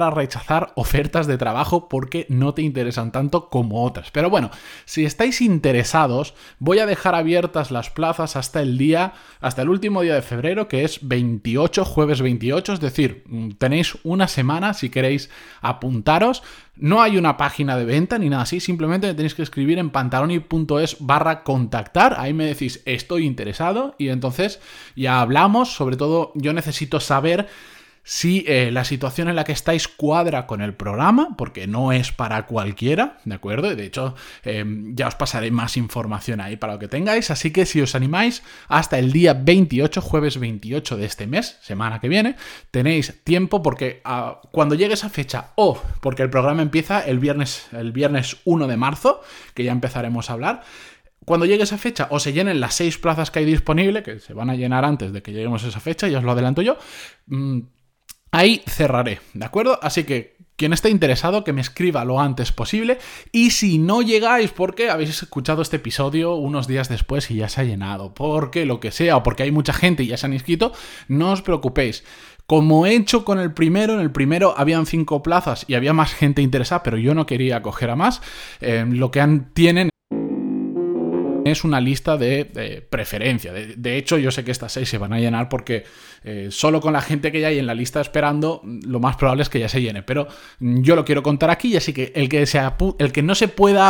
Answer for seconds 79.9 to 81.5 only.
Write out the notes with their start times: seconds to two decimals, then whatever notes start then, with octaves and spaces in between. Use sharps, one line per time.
80.10 A1
80.28 G#1
80.75 F3
80.94 E2
81.12 F2
81.24 C#3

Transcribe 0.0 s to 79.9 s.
a rechazar ofertas de trabajo porque no te interesan tanto como otras. Pero bueno, si estáis interesados, voy a dejar abiertas las plazas hasta el día, hasta el último día de febrero, que es 28, jueves 28, es decir, mm, tenéis una semana si queréis apuntaros. No hay una página de venta ni nada así, simplemente tenéis que escribir en pantaloni.es barra contactar, ahí me decís estoy interesado y entonces ya hablamos, sobre todo yo necesito saber si eh, la situación en la que estáis cuadra con el programa, porque no es para cualquiera, ¿de acuerdo? De hecho, em, ya os pasaré más información ahí para lo que tengáis, así que si os animáis, hasta el día 28, jueves 28 de este mes, semana que viene, tenéis tiempo porque ah, cuando llegue esa fecha, o porque el programa empieza el viernes, el viernes 1 de marzo, que ya empezaremos a hablar, cuando llegue esa fecha o se llenen las seis plazas que hay disponibles, que se van a llenar antes de que lleguemos a esa fecha, ya os lo adelanto yo, mm, Ahí cerraré, ¿de acuerdo? Así que quien esté interesado que me escriba lo antes posible y si no llegáis porque habéis escuchado este episodio unos días después y ya se ha llenado, porque lo que sea o porque hay mucha gente y ya se han inscrito, no os preocupéis. Como he hecho con el primero, en el primero habían cinco plazas y había más gente interesada, pero yo no quería coger a más, eh, lo que tienen